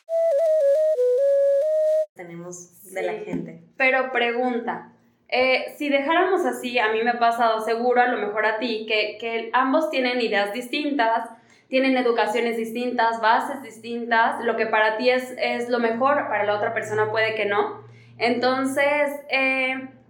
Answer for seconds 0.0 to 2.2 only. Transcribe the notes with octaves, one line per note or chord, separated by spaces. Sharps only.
E5
C#5
E5
D#5
C#5
D#5
B4
C#5
D#5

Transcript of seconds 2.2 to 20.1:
tenemos de la gente. Pero pregunta, Eh, si dejáramos así, a mí me ha pasado seguro, a lo mejor a ti, que, que ambos tienen ideas distintas, tienen educaciones distintas, bases distintas, lo que para ti es, es lo mejor, para la otra persona puede que no. Entonces, eh,